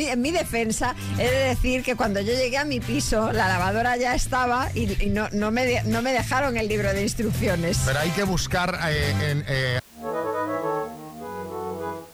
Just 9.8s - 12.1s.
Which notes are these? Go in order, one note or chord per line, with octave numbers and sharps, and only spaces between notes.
D#2
E3 A4 C#5
B4 D#5
G#2
A4 C#5
G#2 B4 D#5
E3 C#5 E5
D#3 A4 C#5
D#2
D#3
D#2
F#2 G#4 B4
E3
F#2 F#4 A4
E3
F#2 G#4 B4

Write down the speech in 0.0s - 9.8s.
en mi defensa he de decir que cuando yo llegué a mi piso la lavadora ya estaba y, y no, no, me, de- no me dejaron el libro de instrucciones. Pero hay que buscar, eh, en- eh,